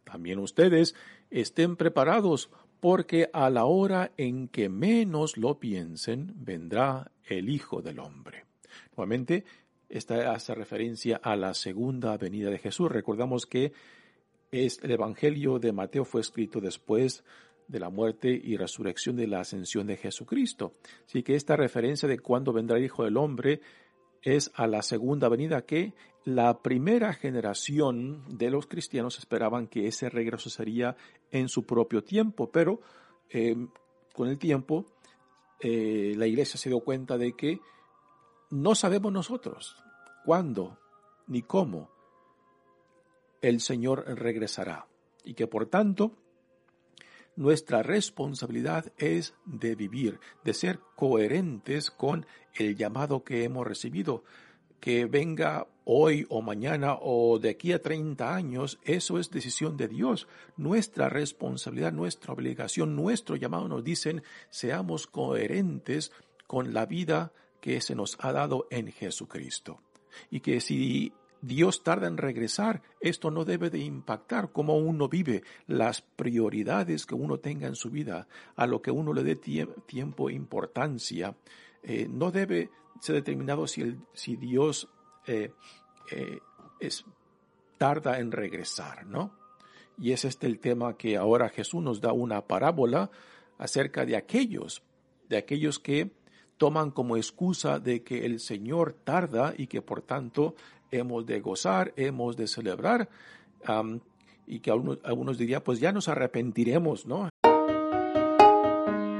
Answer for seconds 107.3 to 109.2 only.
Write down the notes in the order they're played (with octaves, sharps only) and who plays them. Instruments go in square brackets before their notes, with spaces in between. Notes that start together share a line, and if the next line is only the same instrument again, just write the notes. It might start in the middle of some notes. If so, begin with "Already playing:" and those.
[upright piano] D#4 [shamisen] A#4
[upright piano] D#4
F#4
D#4
[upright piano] D#4 [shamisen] G#4
[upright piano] D#4
G#3